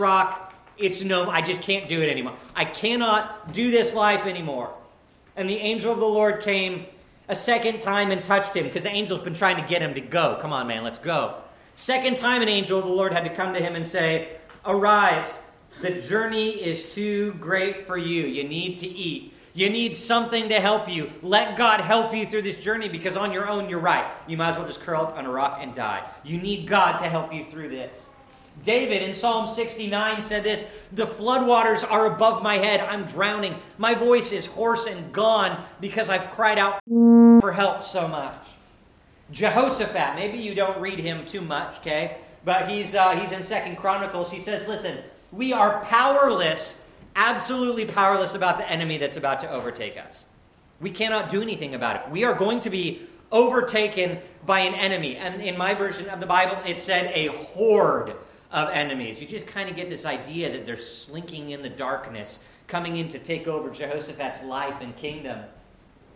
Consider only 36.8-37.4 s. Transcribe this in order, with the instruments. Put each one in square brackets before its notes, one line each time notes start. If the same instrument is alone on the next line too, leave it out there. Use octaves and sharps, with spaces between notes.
[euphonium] A#3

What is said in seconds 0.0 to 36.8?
rock. It's no, I just can't do it anymore. I cannot do this life anymore. And the angel of the Lord came a second time and touched him because the angel's been trying to get him to go. Come on, man, let's go. Second time, an angel of the Lord had to come to him and say, Arise, the journey is too great for you. You need to eat. You need something to help you. Let God help you through this journey because on your own, you're right. You might as well just curl up on a rock and die. You need God to help you through this. David in Psalm 69 said this The floodwaters are above my head. I'm drowning. My voice is hoarse and gone because I've cried out